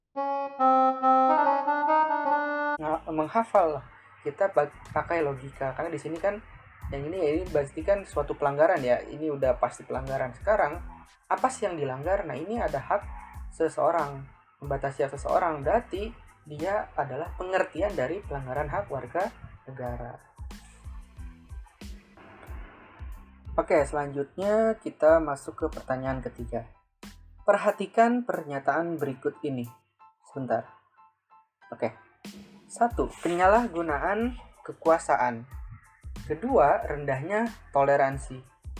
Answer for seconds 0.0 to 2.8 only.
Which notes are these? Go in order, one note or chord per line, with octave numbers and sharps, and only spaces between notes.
C#4
C4
C4
D#4
D4
C#4
D4
D#4
D4
C#4
D4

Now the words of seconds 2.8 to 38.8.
menghafal kita pakai logika karena di sini kan yang ini ya ini berarti kan suatu pelanggaran ya ini udah pasti pelanggaran sekarang apa sih yang dilanggar nah ini ada hak seseorang membatasi hak seseorang berarti dia adalah pengertian dari pelanggaran hak warga negara. Oke, selanjutnya kita masuk ke pertanyaan ketiga. Perhatikan pernyataan berikut ini. Sebentar. Oke. Satu, penyalahgunaan kekuasaan. Kedua, rendahnya toleransi.